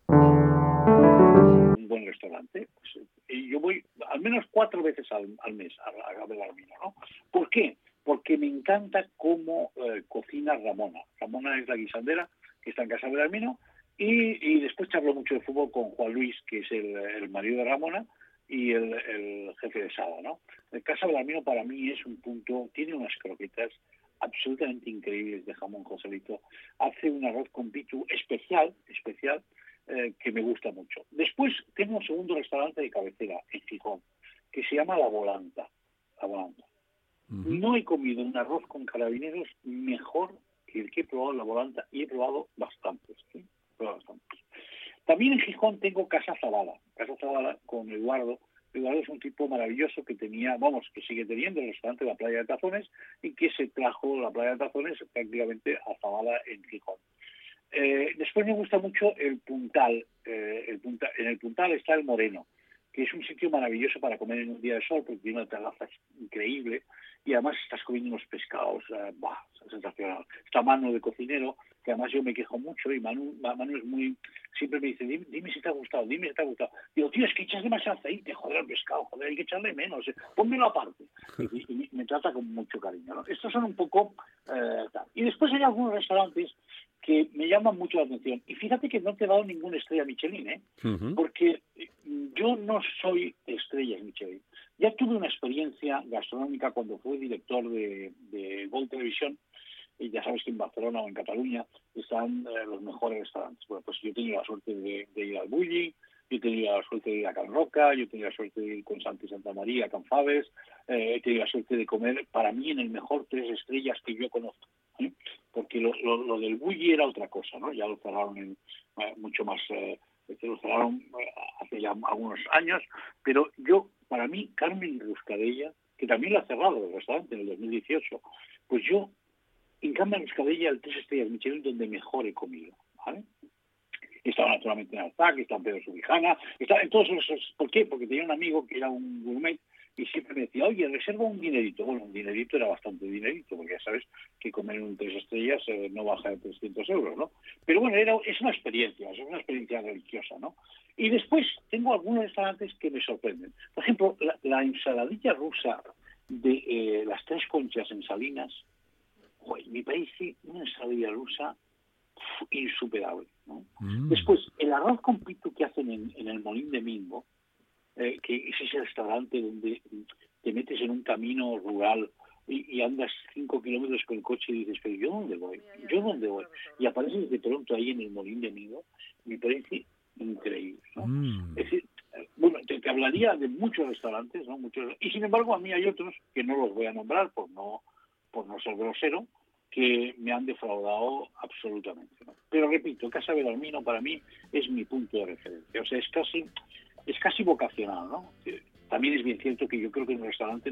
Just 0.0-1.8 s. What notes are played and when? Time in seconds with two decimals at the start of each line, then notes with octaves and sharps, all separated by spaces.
0.09 E2 D3
0.87 A3
0.98 D4
1.03 E3 E4
1.19 F#3 F#4
1.35 E2 D3 G3 G4